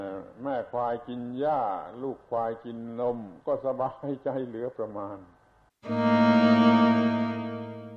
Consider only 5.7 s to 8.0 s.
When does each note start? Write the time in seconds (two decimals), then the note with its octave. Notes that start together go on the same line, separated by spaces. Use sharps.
5.88 A2 A#3 D#4